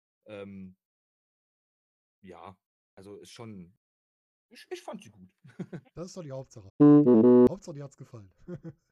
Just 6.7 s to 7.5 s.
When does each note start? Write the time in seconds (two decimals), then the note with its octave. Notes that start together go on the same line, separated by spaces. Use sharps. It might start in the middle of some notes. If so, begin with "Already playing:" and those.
6.80 D3
7.06 B2
7.14 A2
7.23 B2